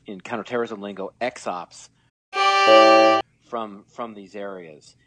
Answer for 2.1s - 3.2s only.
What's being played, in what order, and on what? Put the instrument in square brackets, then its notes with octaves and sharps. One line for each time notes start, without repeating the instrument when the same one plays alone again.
[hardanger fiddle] G4 D5
[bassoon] A2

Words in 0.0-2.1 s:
in counterterrorism lingo XOps